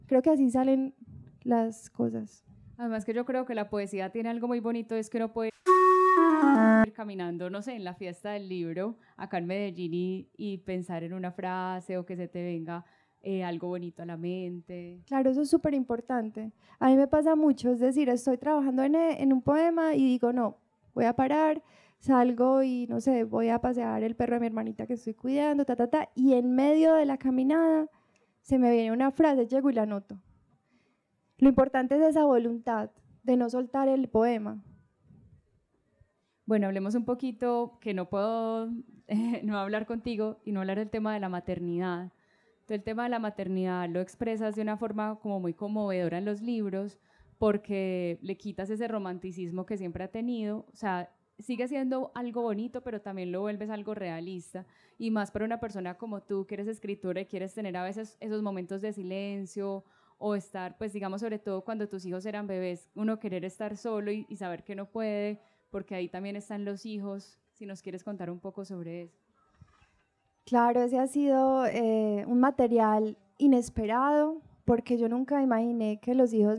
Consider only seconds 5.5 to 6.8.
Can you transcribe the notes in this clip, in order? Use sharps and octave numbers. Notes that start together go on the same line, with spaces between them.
F#4
E4
D#4
C#4
A3